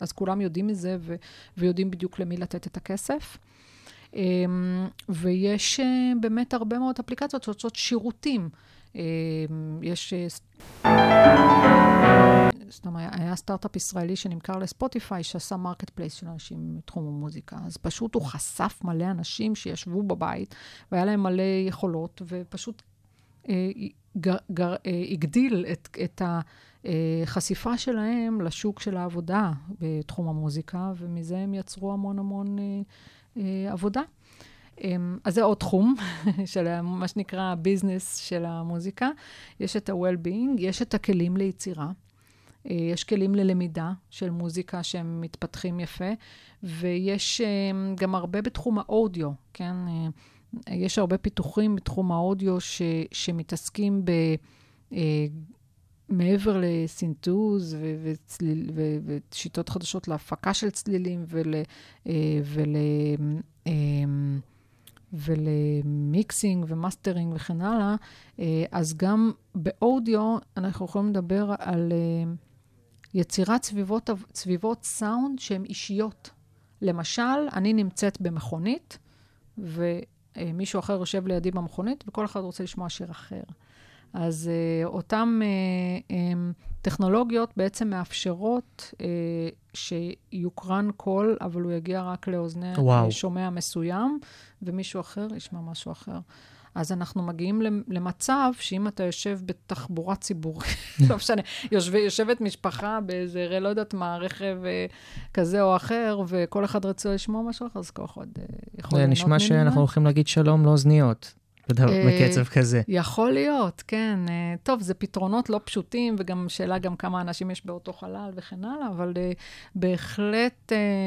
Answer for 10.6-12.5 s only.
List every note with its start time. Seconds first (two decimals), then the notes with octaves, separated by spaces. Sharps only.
10.84 A1 A2 E3 A5
10.98 G5
11.11 E5
11.24 G1 F#2 D3 G5
11.37 B5
11.50 A5
11.63 D2 D3 F#3 C4 B5
12.02 C2 B2 F#3 B3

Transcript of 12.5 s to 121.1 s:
סתם היה, סטארט-אפ ישראלי שנמכר לספוטיפיי, שעשה market place של אנשים מתחום המוזיקה. אז פשוט הוא חשף מלא אנשים שישבו בבית, והיה להם מלא יכולות, ופשוט אה, אה, הגדיל את, את החשיפה שלהם לשוק של העבודה בתחום המוזיקה, ומזה הם יצרו המון המון עבודה. אמ, אז זה עוד תחום של מה שנקרא הביזנס של המוזיקה. יש את ה-well-being, יש את הכלים ליצירה. אה, יש כלים ללמידה של מוזיקה שהם מתפתחים יפה, ויש אמ, גם הרבה בתחום האודיו, כן? אה, יש הרבה פיתוחים בתחום האודיו ש, שמתעסקים ב... אה, מעבר לסינתוז ו- וצליל, ו- ושיטות חדשות להפקה של צלילים ול, ול, אמ, ול mixing ו mastering וכן הלאה, אה, אז גם באודיו אנחנו יכולים לדבר על אה, יצירת סביבות, סביבות סאונד שהן אישיות. למשל, אני נמצאת במכונית, ומישהו אחר יושב לידי במכונית, וכל אחד רוצה לשמוע שיר אחר. אז uh, אותן uh, um, טכנולוגיות בעצם מאפשרות uh, שיוקרן קול, אבל הוא יגיע רק לאוזני וואו. שומע מסוים, ומישהו אחר ישמע משהו אחר. אז אנחנו מגיעים למ- למצב שאם אתה יושב בתחבורה ציבורית, לא משנה, יושב, יושבת משפחה באיזה, לא יודעת מה, רכב אה, כזה או אחר, וכל אחד רצה לשמוע משהו אחר, אז כל אחד אה, יכול זה ליהנות נשמע ממנו. שאנחנו הולכים להגיד שלום לאוזניות, אה, בקצב כזה. יכול להיות, כן. אה, טוב, זה פתרונות לא פשוטים, וגם שאלה גם כמה אנשים יש באותו חלל וכן הלאה, אבל אה, בהחלט אה,